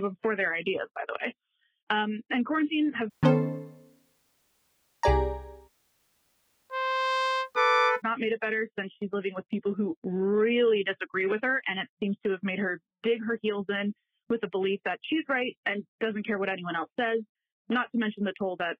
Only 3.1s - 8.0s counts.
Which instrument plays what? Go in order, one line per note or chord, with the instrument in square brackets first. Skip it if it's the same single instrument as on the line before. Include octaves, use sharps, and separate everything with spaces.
[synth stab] D#3 B3 C#4 A4 C5
C2 G4 G#4 D5 G#5 A#5
[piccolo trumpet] C5
[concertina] A4 B4 [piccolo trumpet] D6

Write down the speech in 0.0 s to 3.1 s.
of them for their ideas, by the way. Um, and quarantine has